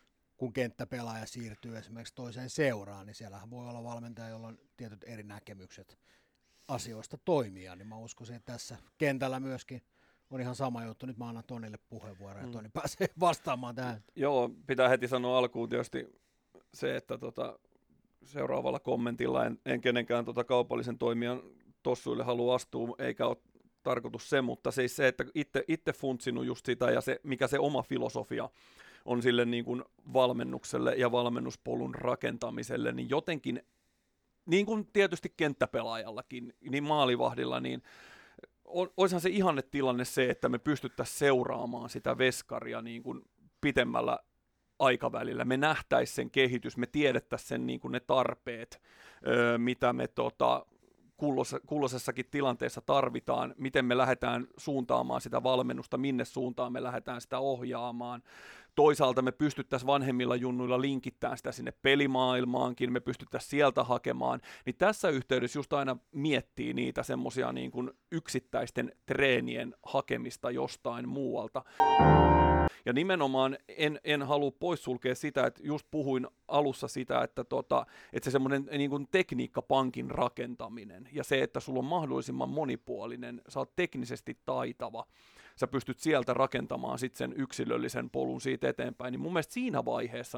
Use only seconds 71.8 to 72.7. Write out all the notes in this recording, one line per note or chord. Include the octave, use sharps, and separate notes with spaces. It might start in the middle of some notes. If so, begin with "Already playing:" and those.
Already playing: G5 A#5
D#2 D3 F3 C4